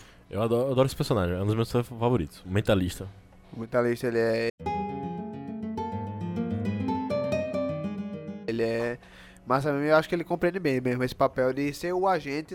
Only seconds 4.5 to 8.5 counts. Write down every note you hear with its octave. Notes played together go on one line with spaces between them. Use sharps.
E2
G#4
G3
C#3
F3
A3
C#3
A3
A3
A#3 A4
G#2
G#2
F3
A#3
G#2
G#3 B4
C4
A4
G#3
C3 D5
C4
D#5
C4
C4 D5
D#3
G#3
G#3
D#3
G#3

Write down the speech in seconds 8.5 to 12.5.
Ele é... Mas também eu acho que ele compreende bem mesmo esse papel de ser o agente